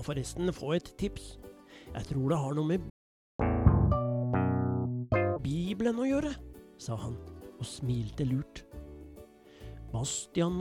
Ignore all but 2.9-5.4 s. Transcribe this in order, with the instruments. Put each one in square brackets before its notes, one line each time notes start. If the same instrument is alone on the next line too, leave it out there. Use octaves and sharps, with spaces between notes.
[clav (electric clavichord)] A1 E2
[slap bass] C#2 G2 F3
[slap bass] B2 [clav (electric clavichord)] D5
[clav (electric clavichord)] F#2
[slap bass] G2 [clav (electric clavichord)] F4 C5 D#5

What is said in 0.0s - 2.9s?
forresten få et tips. Jeg tror det har noe med